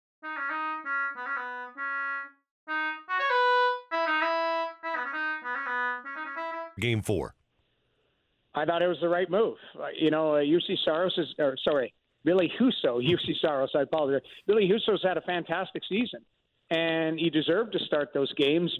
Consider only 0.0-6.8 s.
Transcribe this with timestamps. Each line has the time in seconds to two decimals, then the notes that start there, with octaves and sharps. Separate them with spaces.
0.23 D#4
0.37 C#4
0.50 D#4
0.85 C#4
1.16 B3
1.26 C#4
1.36 B3
1.77 C#4
2.68 D#4
3.09 F#4
3.19 C#5
3.30 B4
3.91 E4
4.07 D#4
4.21 E4
4.83 E4
4.95 B3
5.05 C#4
5.13 D#4
5.44 B3
5.55 C#4
5.66 B3
6.05 C#4
6.16 D#4
6.25 C#4
6.36 E4
6.52 E4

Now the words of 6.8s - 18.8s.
Game Four? I thought it was the right move. Uh, you know, uh, Juuse Saros is, or sorry, Ville Husso, Juuse Saros, I apologize. Ville Husso's had a fantastic season, and he deserved to start those games.